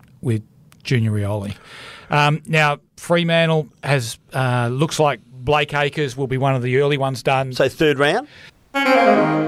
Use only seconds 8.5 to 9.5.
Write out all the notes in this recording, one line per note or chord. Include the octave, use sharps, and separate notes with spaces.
C#4
C4
A#3
G#3
D#3